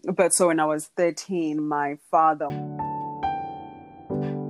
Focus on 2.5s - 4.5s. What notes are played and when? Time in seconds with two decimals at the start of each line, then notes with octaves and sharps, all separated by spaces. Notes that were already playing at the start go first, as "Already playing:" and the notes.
Already playing: D3 F#3 A3 F#5
2.79 A5
3.23 G5
4.10 D3 G3 B3